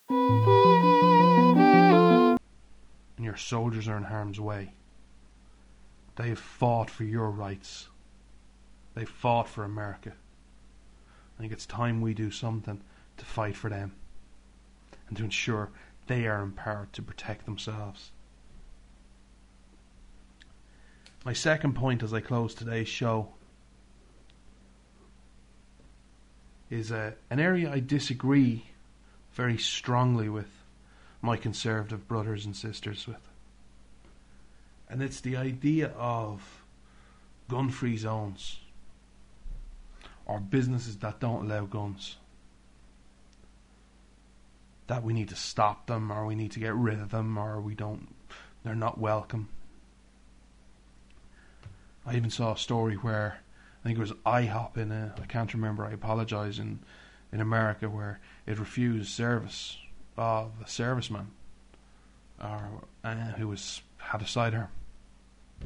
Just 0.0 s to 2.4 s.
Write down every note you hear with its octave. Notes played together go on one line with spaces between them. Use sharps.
C4 B4
A2
G4 B4
F3
D4 B4
F3
F3
B3
D4 G4
F3
F4 A4
B3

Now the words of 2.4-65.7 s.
and your soldiers are in harm's way. They have fought for your rights. They fought for America. I think it's time we do something to fight for them and to ensure they are empowered to protect themselves. My second point as I close today's show is uh, an area I disagree very strongly with my conservative brothers and sisters with. And it's the idea of gun free zones or businesses that don't allow guns. That we need to stop them or we need to get rid of them or we don't they're not welcome. I even saw a story where I think it was IHOP in a, I can't remember, I apologise, in, in America where it refused service of a serviceman or, uh, who was had a sidearm.